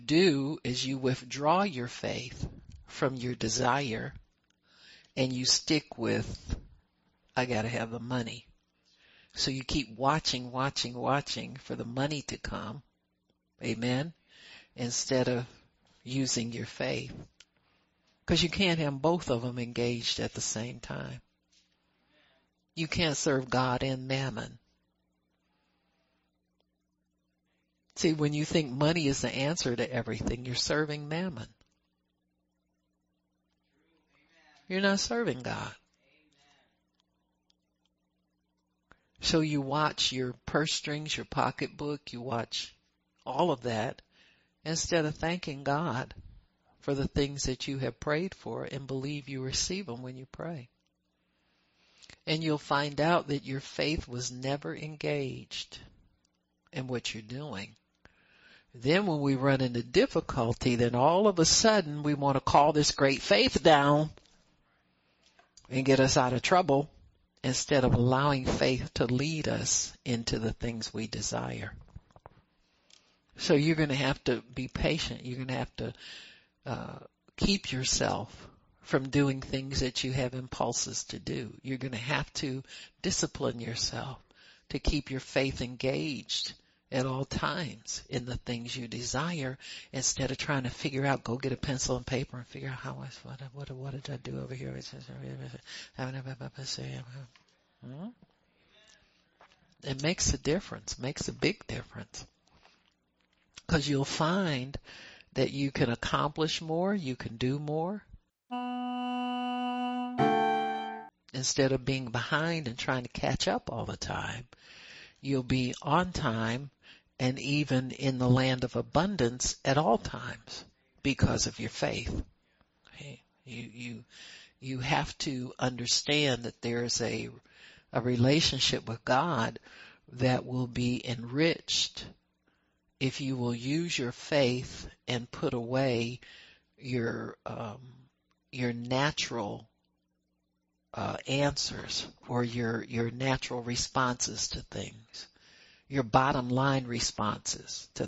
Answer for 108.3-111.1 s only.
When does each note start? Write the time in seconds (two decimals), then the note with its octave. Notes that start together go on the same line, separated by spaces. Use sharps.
108.52 B3
110.19 D3 A3 F4 G5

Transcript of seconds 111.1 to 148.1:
instead of being behind and trying to catch up all the time. You'll be on time and even in the land of abundance at all times because of your faith. You, you, you have to understand that there's a, a relationship with God that will be enriched if you will use your faith and put away your, um, your natural uh, answers or your your natural responses to things your bottom line responses to